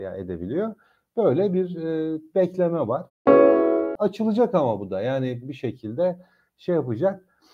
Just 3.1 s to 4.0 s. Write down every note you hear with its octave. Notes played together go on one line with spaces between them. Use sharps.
C#4 E4 F#4 G#4 B4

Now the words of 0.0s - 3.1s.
edebiliyor. Böyle bir e, bekleme var.